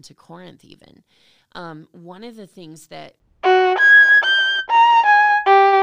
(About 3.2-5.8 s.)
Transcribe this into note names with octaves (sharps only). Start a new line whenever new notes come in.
F#4
G#6
G6
A#5
G#5
G4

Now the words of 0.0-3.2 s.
to Corinth, even. Um, one of the things that